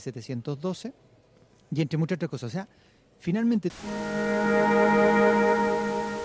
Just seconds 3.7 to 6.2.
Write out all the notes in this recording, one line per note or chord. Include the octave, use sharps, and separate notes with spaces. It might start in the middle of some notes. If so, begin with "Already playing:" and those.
G#3 A#4